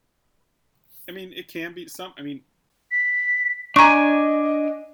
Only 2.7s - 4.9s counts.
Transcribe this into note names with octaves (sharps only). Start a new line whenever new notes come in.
B6
D4 D#5 G#5 A#5 C#6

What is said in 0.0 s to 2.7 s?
I mean, it can be some. I mean,